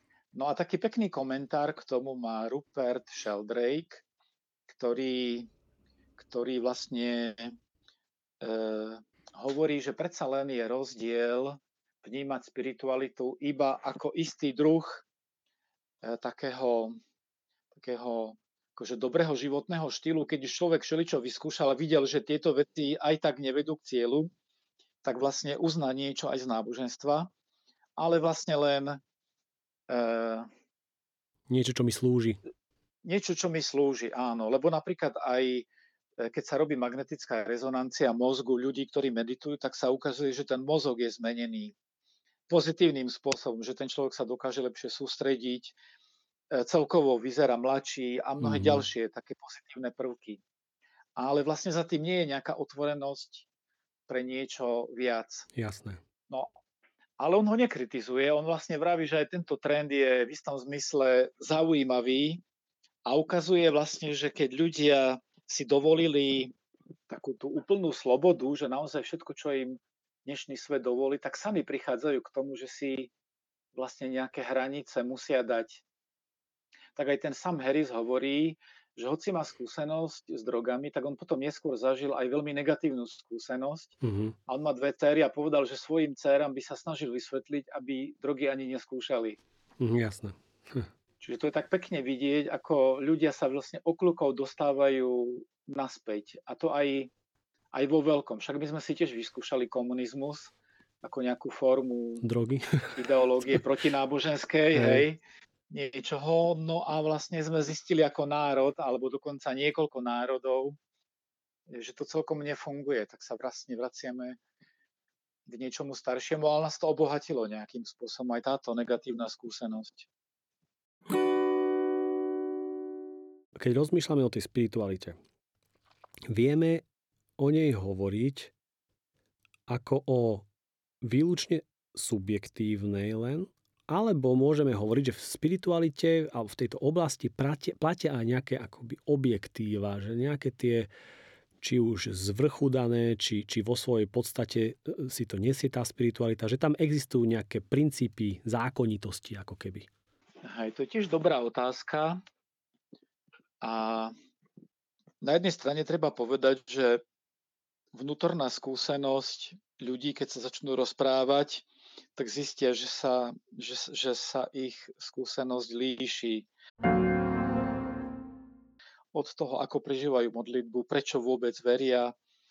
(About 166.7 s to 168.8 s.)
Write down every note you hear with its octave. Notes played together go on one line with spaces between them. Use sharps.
A1 D2 F#3 A#3 C4 F5